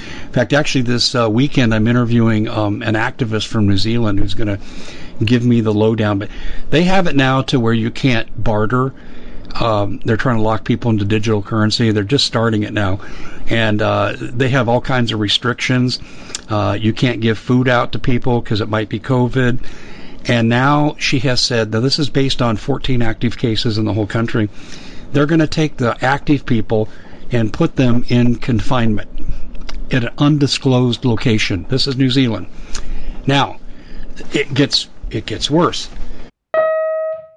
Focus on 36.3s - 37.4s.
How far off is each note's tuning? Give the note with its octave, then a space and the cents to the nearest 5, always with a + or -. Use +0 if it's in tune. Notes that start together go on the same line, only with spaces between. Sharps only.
D#5 +35